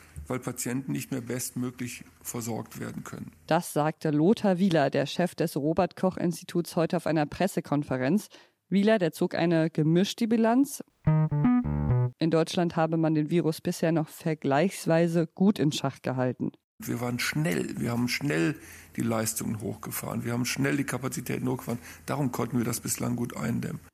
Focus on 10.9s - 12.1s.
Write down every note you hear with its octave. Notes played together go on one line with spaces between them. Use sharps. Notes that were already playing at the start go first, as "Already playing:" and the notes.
D#3
D3
B3
D2
B2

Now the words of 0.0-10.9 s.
weil Patienten nicht mehr bestmöglich versorgt werden können. Das sagte Lothar Wieler, der Chef des Robert Koch Instituts, heute auf einer Pressekonferenz. Wieler, der zog eine gemischte Bilanz.